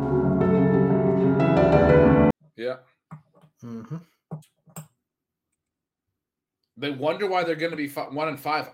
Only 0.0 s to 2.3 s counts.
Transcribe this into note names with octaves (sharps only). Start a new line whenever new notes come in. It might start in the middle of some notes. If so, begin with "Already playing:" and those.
Already playing: D2 C#3 A3
F#3
F#2
F#2 A4
C#3
G3
F#2
G3
C#3
E3 E5
D2 D5
E2 D5
D3 B4
A3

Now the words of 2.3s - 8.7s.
Yeah. Mhm. They wonder why they're going to be fi- one and five.